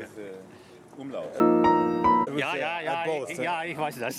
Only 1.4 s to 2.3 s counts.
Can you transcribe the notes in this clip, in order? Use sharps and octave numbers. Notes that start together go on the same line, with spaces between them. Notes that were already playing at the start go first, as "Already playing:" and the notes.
Already playing: F3 A#3 D#4 E6
A#5
B5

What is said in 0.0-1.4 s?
Uh, umlaut.